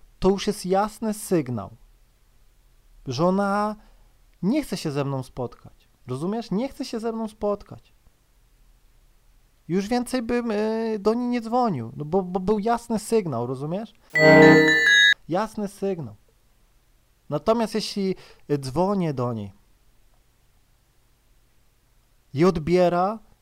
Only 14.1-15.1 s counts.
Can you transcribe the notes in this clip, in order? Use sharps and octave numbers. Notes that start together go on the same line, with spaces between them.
F#2 D#3 G#3 D#4 B6
A6
A6
G#6